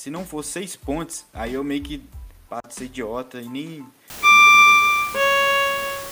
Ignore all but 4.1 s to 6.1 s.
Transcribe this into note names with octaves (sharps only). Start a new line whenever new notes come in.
D6
C#5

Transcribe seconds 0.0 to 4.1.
Se não for seis pontos, aí eu meio que passo de ser idiota e nem.